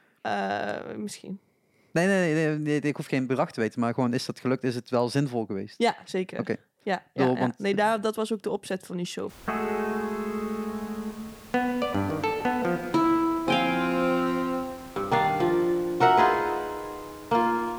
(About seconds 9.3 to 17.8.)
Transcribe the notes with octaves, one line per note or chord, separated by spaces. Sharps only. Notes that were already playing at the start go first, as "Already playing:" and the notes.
G#3 A3 F#4 G#4 A4
B3
D5
G2
D#3
A4
B3
F3
E4
F3 C4 F5 G5 G#5
G2
D#3 D4 F5
F3
F#4 A#4 E5 F#5
D#4 F4 G#4 B4
A#3 F4